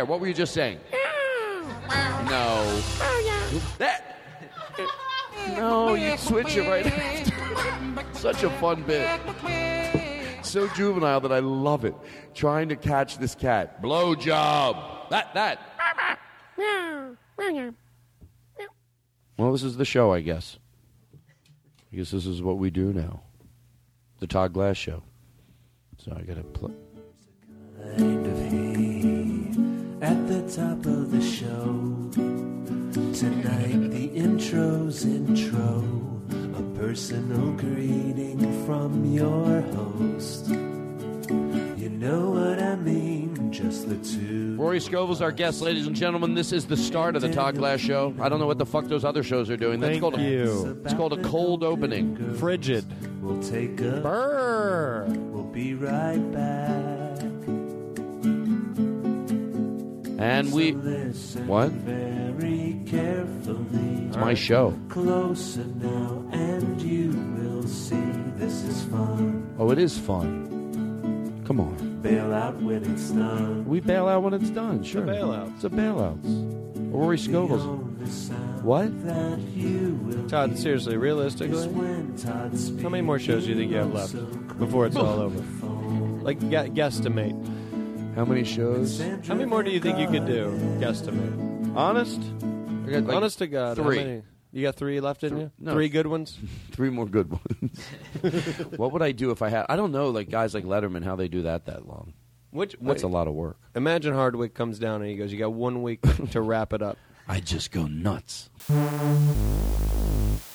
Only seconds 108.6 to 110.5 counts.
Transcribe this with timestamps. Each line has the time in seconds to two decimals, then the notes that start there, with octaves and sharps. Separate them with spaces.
108.69 D3
109.35 G#1